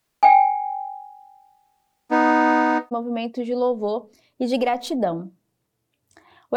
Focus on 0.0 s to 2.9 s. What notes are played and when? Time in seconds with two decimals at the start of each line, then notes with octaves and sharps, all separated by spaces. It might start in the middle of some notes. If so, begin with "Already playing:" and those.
0.23 G5 G#5
2.11 B3 D#4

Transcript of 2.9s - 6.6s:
movimento de louvor e de gratidão. O